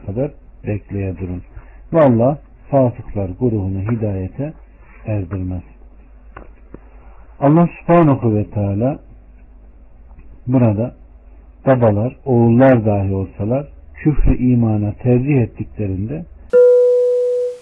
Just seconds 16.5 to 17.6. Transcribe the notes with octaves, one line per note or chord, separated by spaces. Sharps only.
B4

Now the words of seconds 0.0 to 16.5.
kadar bekleye durun. Ve Allah fasıklar grubunu hidayete erdirmez. Allah subhanahu ve teala burada babalar, oğullar dahi olsalar küfrü imana tercih ettiklerinde